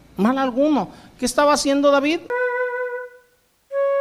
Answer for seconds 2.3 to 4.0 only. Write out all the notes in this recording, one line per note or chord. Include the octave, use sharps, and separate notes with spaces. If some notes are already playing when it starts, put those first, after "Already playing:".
Already playing: B4
C#5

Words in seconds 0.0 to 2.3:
mal alguno. ¿Qué estaba haciendo David?